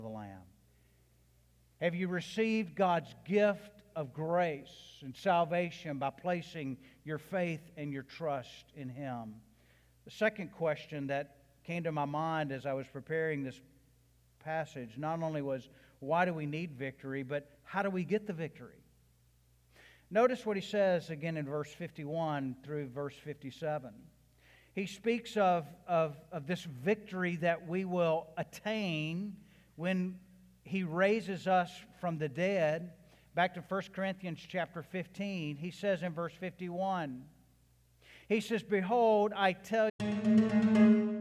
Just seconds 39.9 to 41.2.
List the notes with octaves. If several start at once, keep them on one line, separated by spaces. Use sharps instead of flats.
G#3
A3
G#3
A3
G#3
A3
G#3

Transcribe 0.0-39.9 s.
of the Lamb? Have you received God's gift of grace and salvation by placing your faith and your trust in Him? The second question that came to my mind as I was preparing this passage not only was why do we need victory, but how do we get the victory? Notice what he says again in verse 51 through verse 57. He speaks of, of, of this victory that we will attain when he raises us from the dead. Back to 1 Corinthians chapter 15, he says in verse 51 he says, Behold, I tell